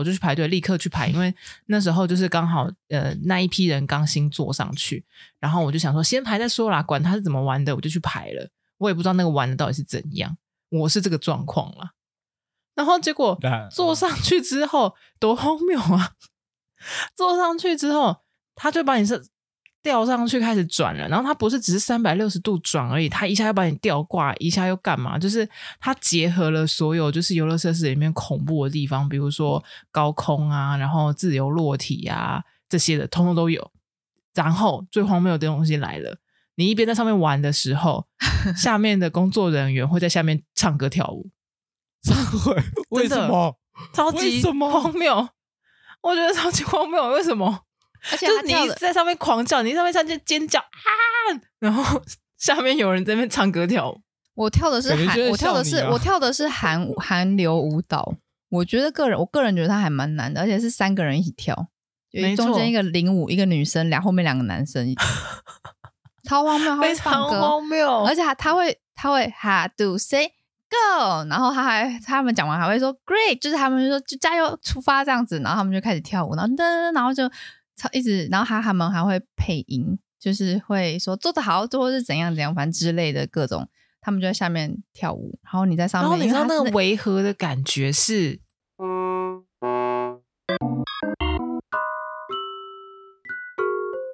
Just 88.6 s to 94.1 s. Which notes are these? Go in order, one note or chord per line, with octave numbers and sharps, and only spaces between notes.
F#3
B2
F#3 F4 C#5 E5 D6 G6
C3 A#3 B3 D4
C#6 D#6 G#6
G#3 D4 D#4 C5
D2 D#4 F#4 F5 A#5 C6
B3 E4
D#5 B5 C6 D6 D#6 F#6
G4 E6 F#7
F#6 B6
F#4 G#4 A#4 C#6 F6
C5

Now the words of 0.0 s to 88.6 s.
我就去排队，立刻去排，因为那时候就是刚好呃那一批人刚新坐上去，然后我就想说先排再说啦，管他是怎么玩的，我就去排了。我也不知道那个玩的到底是怎样，我是这个状况了。然后结果坐上去之后多荒谬啊！坐上去之后，他就把你是吊上去开始转了，然后他不是只是三百六十度转而已，他一下又把你吊挂，一下又干嘛？就是他结合了所有就是游乐设施里面恐怖的地方，比如说高空啊，然后自由落体啊这些的，通通都有。然后最荒谬的东西来了，你一边在上面玩的时候，下面的工作人员会在下面唱歌跳舞。会？为什么？超级荒谬！我觉得超级荒谬，为什么？而且就是你在上面狂叫，你在上面上去尖叫啊，然后下面有人在那边唱歌跳舞。我跳的是韩，我跳的是我跳的是韩韩流舞蹈。我觉得个人，我个人觉得它还蛮难的，而且是三个人一起跳，就中间一个领舞，一个女生，两后面两个男生，超荒谬，非常荒谬。而且他他会他会 How to say go，然后他还他们讲完还会说 Great，就是他们就说就加油出发这样子，然后他们就开始跳舞，然后噔，然后就。一直，然后他他们还会配音，就是会说做得好，做或是怎样怎样，反正之类的各种，他们就在下面跳舞，然后你在上面。然后你知道那个违和的感觉是，是